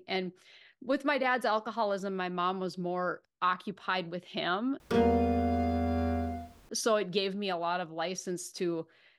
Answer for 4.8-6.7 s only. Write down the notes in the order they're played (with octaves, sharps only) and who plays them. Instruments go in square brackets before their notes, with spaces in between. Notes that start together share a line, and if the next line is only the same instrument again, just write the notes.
[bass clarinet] E2 [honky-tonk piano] G3 B3 F4 [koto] A#3 [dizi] F5